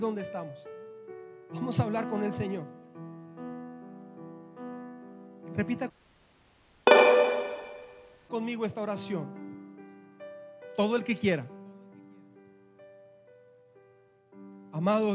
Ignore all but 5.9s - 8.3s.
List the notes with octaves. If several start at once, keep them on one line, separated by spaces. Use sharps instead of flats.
B4 D5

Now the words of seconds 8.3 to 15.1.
conmigo esta oración. Todo el que quiera. Amado